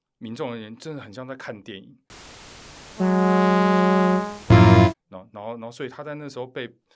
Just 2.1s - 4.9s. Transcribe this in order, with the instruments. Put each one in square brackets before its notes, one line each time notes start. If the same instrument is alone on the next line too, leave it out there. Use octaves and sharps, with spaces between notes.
[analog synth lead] F#3 [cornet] G#3
[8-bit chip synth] F#2 F4 [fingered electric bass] A2 F3 [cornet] A#3 [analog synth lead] E4